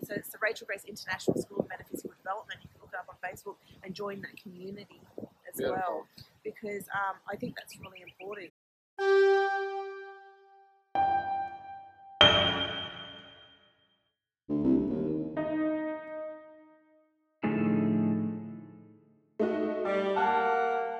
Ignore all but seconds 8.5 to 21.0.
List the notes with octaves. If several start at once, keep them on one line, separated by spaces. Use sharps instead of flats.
G4 G5
G5
G7
D2
C2
D#1
D#2
D#4
A2 D3 F3 A3 D#4 G#4
A3 D#4 F#4
G3 D5
A#3 F#5 A5